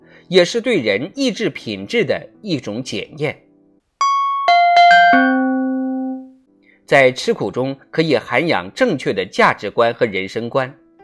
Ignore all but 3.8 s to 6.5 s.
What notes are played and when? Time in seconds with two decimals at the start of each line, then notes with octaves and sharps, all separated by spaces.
4.01 C#6
4.48 F5
4.77 F5
4.91 G6
5.13 C4